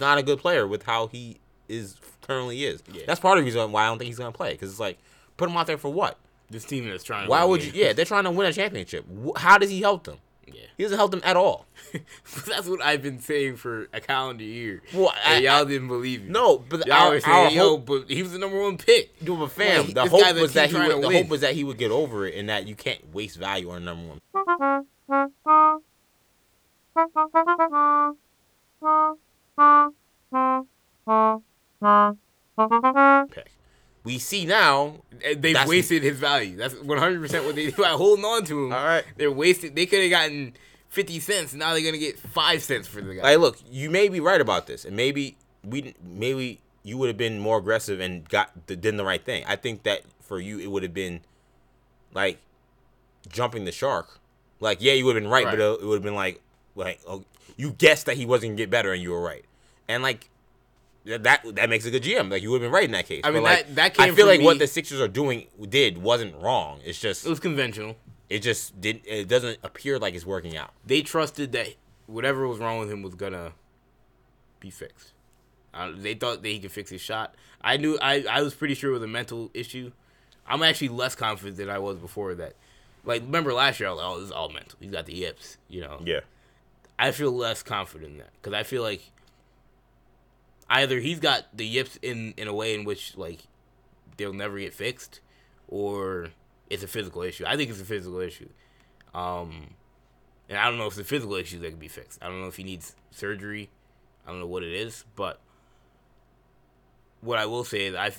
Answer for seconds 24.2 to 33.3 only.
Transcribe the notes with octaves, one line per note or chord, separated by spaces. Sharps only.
G4
F4
C#4
C#4
D#4
E4
D#4
E4
F4
E4
D4
D#4
D4
C4
A3
G#3
A3
A#3
C4
C#4